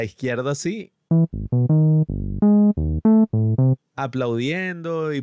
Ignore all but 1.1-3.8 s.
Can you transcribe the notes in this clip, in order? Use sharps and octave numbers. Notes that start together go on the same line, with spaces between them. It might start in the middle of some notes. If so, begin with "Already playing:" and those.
E3
G#1
B2
D#3
G1
G#3
D#2
A3
A2
C3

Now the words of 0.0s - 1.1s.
izquierda sí,